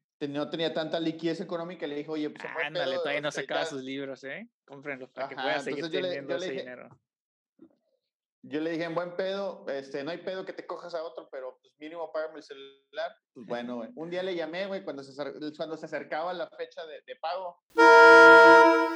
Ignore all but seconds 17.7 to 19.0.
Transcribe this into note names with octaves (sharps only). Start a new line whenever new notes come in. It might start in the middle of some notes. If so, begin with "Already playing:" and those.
E4 A#4